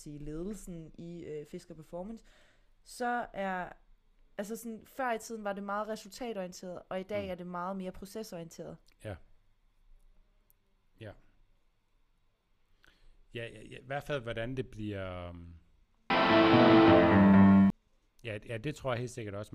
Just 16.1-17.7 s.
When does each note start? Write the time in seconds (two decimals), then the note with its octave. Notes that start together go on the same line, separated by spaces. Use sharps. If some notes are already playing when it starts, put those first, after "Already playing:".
Already playing: F3 A3 C4 E4
16.29 A2
16.53 B2
16.64 A2
16.88 F2
17.11 G2
17.34 G2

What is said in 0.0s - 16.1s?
sige, ledelsen i øh, Fisker Performance, så er, altså sådan, før i tiden var det meget resultatorienteret, og i dag Mm. er det meget mere procesorienteret. Ja. Ja. Ja, ja, ja, i hvert fald, hvordan det bliver... um,